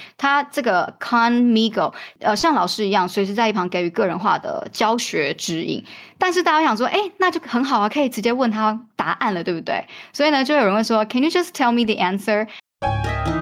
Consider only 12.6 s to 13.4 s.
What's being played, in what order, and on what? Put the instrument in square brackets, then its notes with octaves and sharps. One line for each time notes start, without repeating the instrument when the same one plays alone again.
[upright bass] C#2 G#2 [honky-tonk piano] C#5 G5 G#5
[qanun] A#4 D#5 E5
E3 D#4